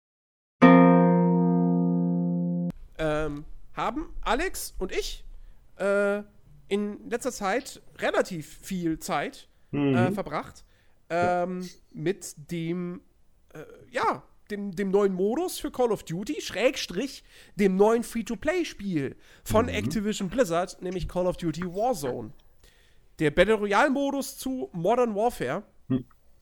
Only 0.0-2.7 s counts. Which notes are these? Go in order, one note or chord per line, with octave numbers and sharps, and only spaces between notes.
F3 C4 A#4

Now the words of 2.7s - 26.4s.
ähm, haben Alex und ich äh, in letzter Zeit relativ viel Zeit mhm. Äh, verbracht ähm, mit dem, äh, ja, dem, dem neuen Modus für Call of Duty, Schrägstrich, dem neuen Free-to-Play-Spiel von mhm. Activision Blizzard, nämlich Call of Duty Warzone. der Battle Royale-Modus zu Modern Warfare, hm.